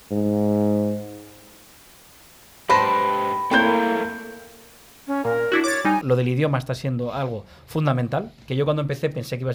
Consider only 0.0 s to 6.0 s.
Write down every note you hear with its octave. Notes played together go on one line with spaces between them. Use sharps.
G#2
G#2 G4 B4 C5 A5 B5 A#6
A3 A#3 C4 E4 A#4 C#5 G5 G6
C#4
A#2 A#4
D4 E4 F#4
C#5 D6 A6
G3 D#4 G#5